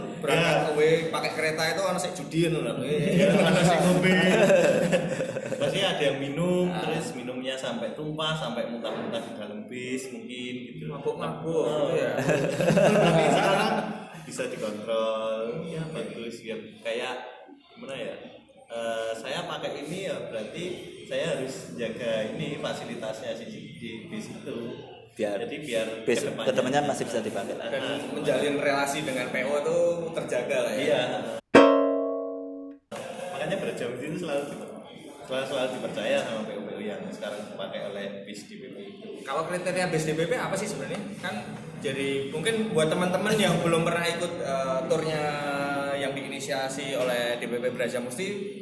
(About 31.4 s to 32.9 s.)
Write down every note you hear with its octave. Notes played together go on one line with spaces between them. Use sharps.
C#4 A#4 C5 C#5 D#5 E5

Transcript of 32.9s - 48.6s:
makanya berjam itu selalu selalu, selalu dipercaya sama PU-PU yang sekarang dipakai oleh bis di BPU itu. Kalau kriteria BIS DBP apa sih sebenarnya? Kan jadi mungkin buat teman-teman yang belum pernah ikut eh, turnya yang diinisiasi oleh DBP Braja Musti